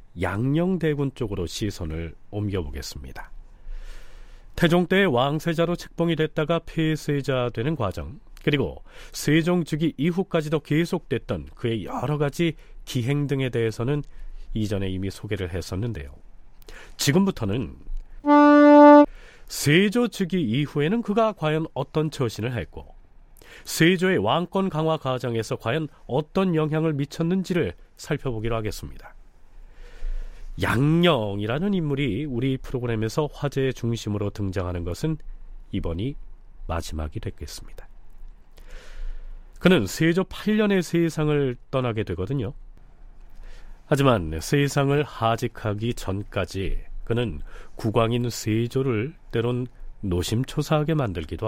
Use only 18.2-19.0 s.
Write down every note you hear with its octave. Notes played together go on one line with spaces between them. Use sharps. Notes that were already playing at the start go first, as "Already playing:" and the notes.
D4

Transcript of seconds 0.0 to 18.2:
양녕대군 쪽으로 시선을 옮겨보겠습니다. 태종 때 왕세자로 책봉이 됐다가 폐세자 되는 과정, 그리고 세종 즉위 이후까지도 계속됐던 그의 여러 가지 기행 등에 대해서는 이전에 이미 소개를 했었는데요. 지금부터는